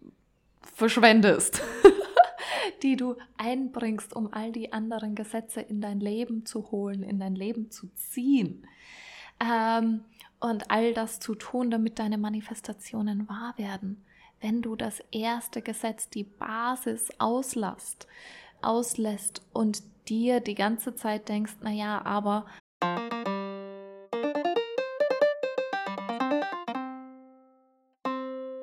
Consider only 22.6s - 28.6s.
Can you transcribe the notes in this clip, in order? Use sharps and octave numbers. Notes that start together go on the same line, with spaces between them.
F3
A#3
A#3
G3
A#3
D4
D4
F4
A#4
C5
D5
C5
D5
C5
C5
G4
G3
G3
A#3
C4
D4
G4
F4
A#3
C4
C4